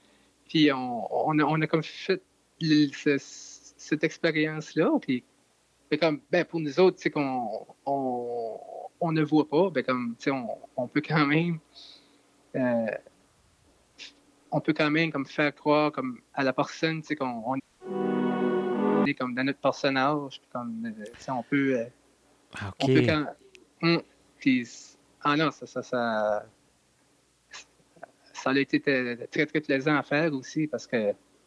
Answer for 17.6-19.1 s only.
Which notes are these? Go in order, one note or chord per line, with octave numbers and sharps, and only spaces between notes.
D#3 G3 B3 F#4
D#3 G#3 B3 D4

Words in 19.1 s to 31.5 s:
est, comme, dans notre personnage, puis comme, euh, tu sais, on peut, euh, Ah, on peut quand, Hum, puis, ah non, ça, ça, ça, ça a été très, très, plaisant à faire aussi, parce que,